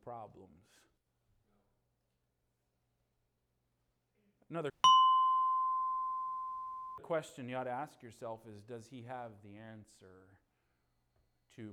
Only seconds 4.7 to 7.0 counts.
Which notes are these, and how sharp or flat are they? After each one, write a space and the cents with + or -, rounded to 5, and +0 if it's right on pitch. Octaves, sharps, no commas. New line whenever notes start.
C6 -15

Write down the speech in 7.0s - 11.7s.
question you ought to ask yourself is Does he have the answer to